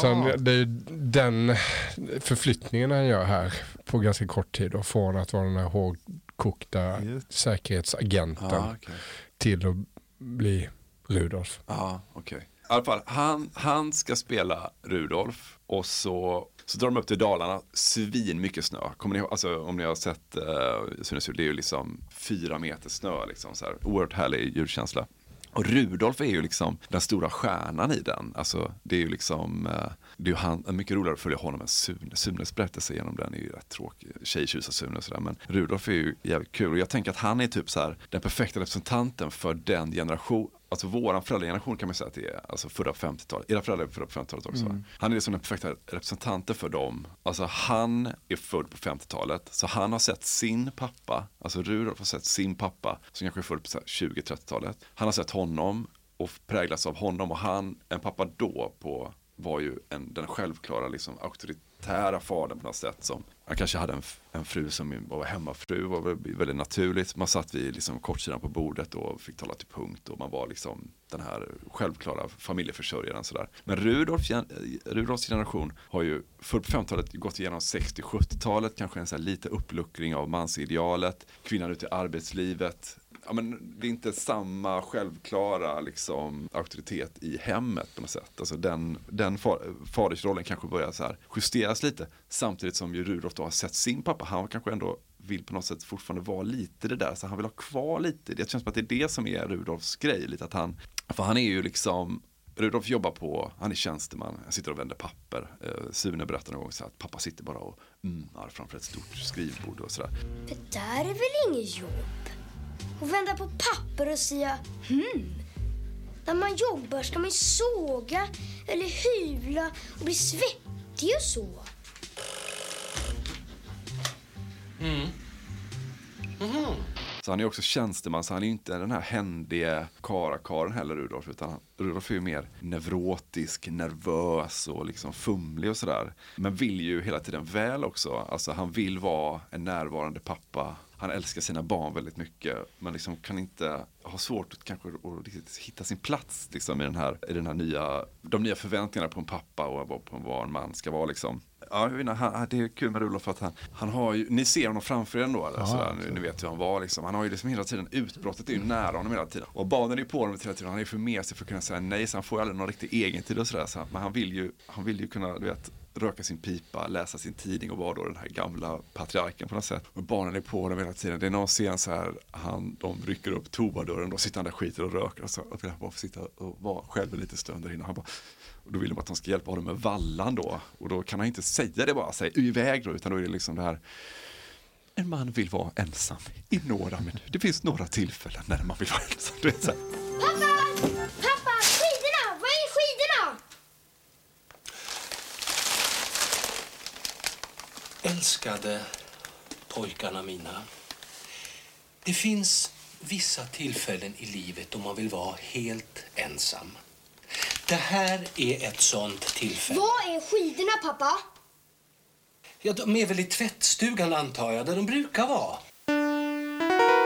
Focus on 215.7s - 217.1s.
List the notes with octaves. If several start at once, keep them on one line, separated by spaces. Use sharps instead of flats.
D4
E4
F#4
A#4
B4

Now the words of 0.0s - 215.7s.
Så det är ju den förflyttningen han gör här på ganska kort tid. Då, från att vara den här hårdkokta Just. säkerhetsagenten Ja, okej. till att bli Rudolf. Ja, okej. I alla fall, han, han ska spela Rudolf och så, så drar de upp till Dalarna, svin mycket snö. Kommer ni ihåg, alltså om ni har sett uh, Sunes jul, det är ju liksom fyra meter snö liksom så här. Oerhört härlig julkänsla. Och Rudolf är ju liksom den stora stjärnan i den. Alltså det är ju liksom, eh, det är han, mycket roligare att följa honom än Sune. Sunes berättelse genom den är ju rätt tråkig. Tjejtjusar Sune och sådär. Men Rudolf är ju jävligt kul. Och jag tänker att han är typ så här den perfekta representanten för den generation alltså våran föräldrageneration kan man säga att det är alltså förra på 50-talet. Era föräldrar är födda på 50-talet också. Mm. Han är liksom den perfekta representanten för dem. Alltså han är född på 50-talet, så han har sett sin pappa, alltså Rudolf har sett sin pappa, som kanske är född på så här 20-30-talet. Han har sett honom och präglats av honom och han, en pappa då på var ju en, den självklara liksom, auktoritära fadern på något sätt. Som, han kanske hade en, en fru som var hemmafru, var väldigt naturligt. Man satt vid liksom, kortsidan på bordet och fick tala till punkt och man var liksom den här självklara familjeförsörjaren. Sådär. Men Rudolf, eh, Rudolfs generation har ju förr på 50-talet gått igenom 60-70-talet, kanske en så här lite uppluckring av mansidealet, kvinnan ute i arbetslivet, ja, men det är inte samma självklara liksom, auktoritet i hemmet på något sätt. Alltså den, den far, fadersrollen kanske börjar så här justeras lite. Samtidigt som ju Rudolf då har sett sin pappa, han kanske ändå vill på något sätt fortfarande vara lite det där. Så han vill ha kvar lite, det känns som att det är det som är Rudolfs grej. Lite att han, för han är ju liksom Rudolf jobbar på, han är tjänsteman, han sitter och vänder papper. Eh, Sune berättar någon gång så att pappa sitter bara och mmar framför ett stort skrivbord och sådär. Det där är väl inget jobb? Och vända på papper och säga hmm. När man jobbar ska man ju såga eller hyvla och bli svettig och så. Mm. Mm-hmm. Så han är också tjänsteman, så han är ju inte den här händige karakaren heller Rudolf. Utan Rudolf är ju mer neurotisk, nervös och liksom fumlig och sådär. Men vill ju hela tiden väl också. Alltså han vill vara en närvarande pappa. Han älskar sina barn väldigt mycket. Men liksom kan inte, ha svårt att kanske att hitta sin plats liksom, i, den här, i den här nya, de nya förväntningarna på en pappa och på vad en man ska vara liksom. Ja, jag inte, han, det är kul med Rudolf för att han, han har ju, ni ser honom framför er ändå, eller, sådär, absolut. ni vet hur han var liksom. Han har ju liksom hela tiden, utbrottet är ju nära honom hela tiden. Och barnen är ju på honom hela tiden, han är ju för med sig för att kunna säga nej, så han får ju aldrig någon riktig egen tid och sådär. Så, men han vill, ju, han vill ju kunna, du vet, röka sin pipa, läsa sin tidning och vara då den här gamla patriarken på något sätt. Och barnen är på honom hela tiden. Det är någon scen så här, han, de rycker upp toadörren, då sitter han där skiter och röker och så och vill han bara få sitta och vara själv en liten stund där inne. Han bara, och då vill de att de ska hjälpa honom med vallan då. Och då kan han inte säga det bara, säg iväg då, utan då är det liksom det här en man vill vara ensam i några minuter. Det finns några tillfällen när man vill vara ensam. Du vet, så här. Pappa! Pappa! Skidorna! Var är skidorna? Älskade pojkarna mina. Det finns vissa tillfällen i livet då man vill vara helt ensam. Det här är ett sånt tillfälle. Var är skidorna pappa? Ja, de är väl i tvättstugan antar jag, där de brukar vara.